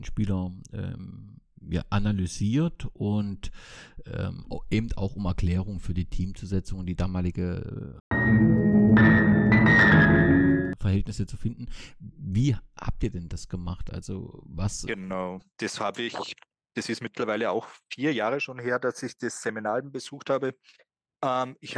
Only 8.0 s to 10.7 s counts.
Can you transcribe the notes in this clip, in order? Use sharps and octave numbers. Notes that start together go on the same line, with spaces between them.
B1 A#6
A2
E3
G#3
B1
A2
A6
E3 A#6
G#3
B1
A2
B6
E3 A#6
G#3 A6
F#1 G#6
F2
C#3
F#3